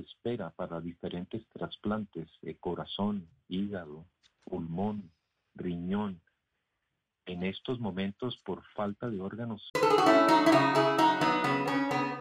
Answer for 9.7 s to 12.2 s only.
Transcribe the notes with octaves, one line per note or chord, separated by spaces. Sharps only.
B4
A4
G#4
F#4
A3 C#4 E4
F#3 D#4 F#4
E4
C#3 D#4 F#4
C#3 E4 G#4
F#3 D#4 F#4
F#3 B3 D#4
C#3 B3
C#3 C#4
C#3 B3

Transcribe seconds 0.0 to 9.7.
espera para diferentes trasplantes, eh, corazón, hígado, pulmón, riñón. En estos momentos, por falta de órganos,